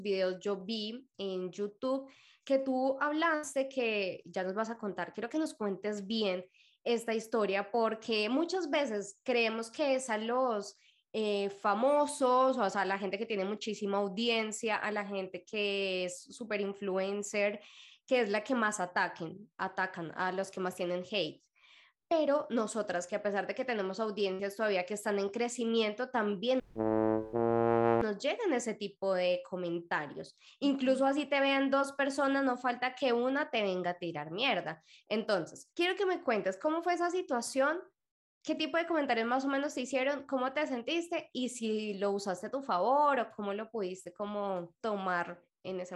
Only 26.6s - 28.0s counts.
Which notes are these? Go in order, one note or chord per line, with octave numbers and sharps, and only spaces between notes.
A2
A#2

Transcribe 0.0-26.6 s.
videos yo vi en YouTube que tú hablaste que ya nos vas a contar, quiero que nos cuentes bien esta historia porque muchas veces creemos que es a los eh, famosos, o sea, a la gente que tiene muchísima audiencia, a la gente que es super influencer, que es la que más ataquen, atacan, a los que más tienen hate. Pero nosotras, que a pesar de que tenemos audiencias todavía que están en crecimiento, también